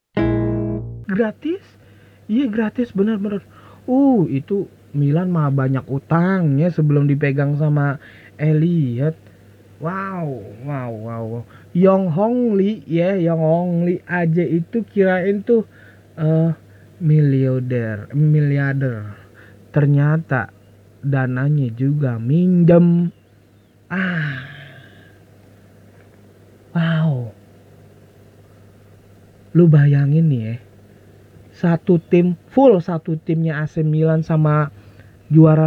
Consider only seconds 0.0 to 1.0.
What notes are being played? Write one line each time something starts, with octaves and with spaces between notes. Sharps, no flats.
A#1 G#3 E4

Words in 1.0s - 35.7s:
gratis. Iya gratis bener-bener uh itu Milan mah banyak utangnya sebelum dipegang sama Elliot. Wow wow wow Yong Hong Li ya Yong Hong Li aja itu kirain tuh uh, miliarder miliarder. Ternyata dananya juga minjem. Ah. Wow lu bayangin nih ya satu tim full satu timnya AC Milan sama juara